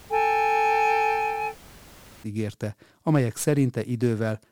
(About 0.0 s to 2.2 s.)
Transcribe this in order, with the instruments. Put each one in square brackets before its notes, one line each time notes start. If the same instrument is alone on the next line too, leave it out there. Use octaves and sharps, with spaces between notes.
[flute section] A4 G5 G#5